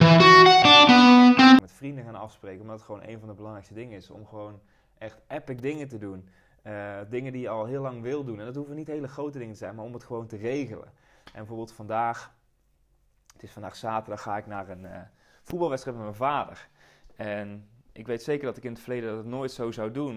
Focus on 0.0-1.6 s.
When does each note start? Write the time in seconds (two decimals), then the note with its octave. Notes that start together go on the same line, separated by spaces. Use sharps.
0.01 E3
0.20 F#4
0.46 F#5
0.65 D4
0.89 B3
1.39 C4